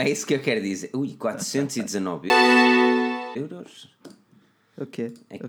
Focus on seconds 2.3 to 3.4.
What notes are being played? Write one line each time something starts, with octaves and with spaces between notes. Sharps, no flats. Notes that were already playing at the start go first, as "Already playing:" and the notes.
Already playing: B3 F#4 A4 A5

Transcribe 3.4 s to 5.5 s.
euros? O quê? É,